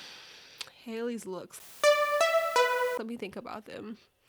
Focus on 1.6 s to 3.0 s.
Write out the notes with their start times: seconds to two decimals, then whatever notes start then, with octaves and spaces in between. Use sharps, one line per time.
1.84 D5
2.21 E5
2.56 B4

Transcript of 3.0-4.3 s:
Let me think about them.